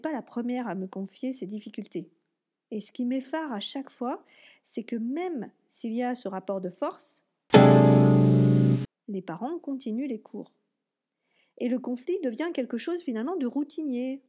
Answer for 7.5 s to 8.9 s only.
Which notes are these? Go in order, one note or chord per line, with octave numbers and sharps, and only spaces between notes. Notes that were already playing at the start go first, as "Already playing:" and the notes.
C3 F#3 G#3 D4 G#4 A4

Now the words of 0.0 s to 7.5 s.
pas la première à me confier ses difficultés. Et ce qui m'effare à chaque fois, c'est que même s'il y a ce rapport de force,